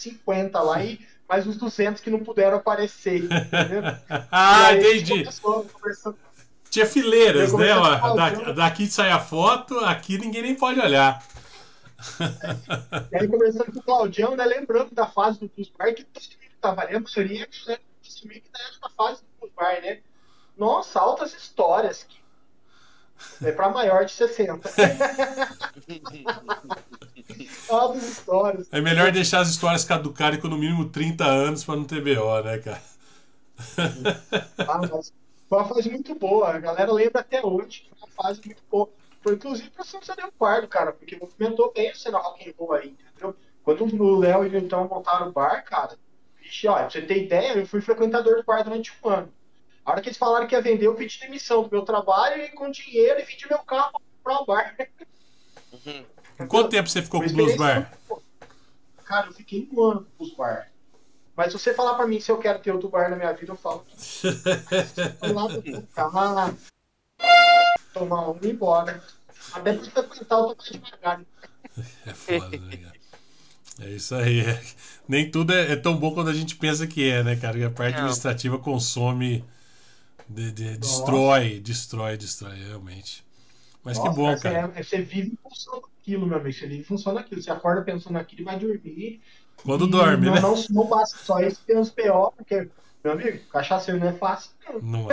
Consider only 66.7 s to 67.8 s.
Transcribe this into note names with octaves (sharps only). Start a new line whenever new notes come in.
F5